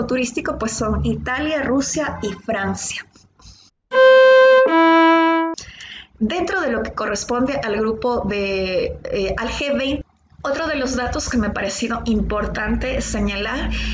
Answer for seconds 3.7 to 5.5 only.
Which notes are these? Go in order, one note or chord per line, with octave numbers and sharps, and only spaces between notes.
C5
E4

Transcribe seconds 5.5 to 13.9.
Dentro de lo que corresponde al grupo de eh, al G20, otro de los datos que me ha parecido importante señalar